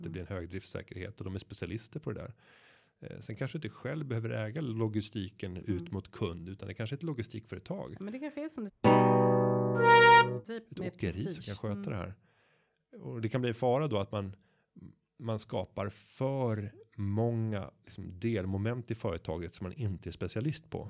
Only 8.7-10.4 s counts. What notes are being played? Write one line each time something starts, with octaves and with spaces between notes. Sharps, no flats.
B2 G3 D#4
A#4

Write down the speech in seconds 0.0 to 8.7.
det blir en hög driftsäkerhet och de är specialister på det där. Eh, Sen kanske du inte själv behöver äga logistiken Mm. ut mot kund utan det kanske är ett logistikföretag Men det kanske är som du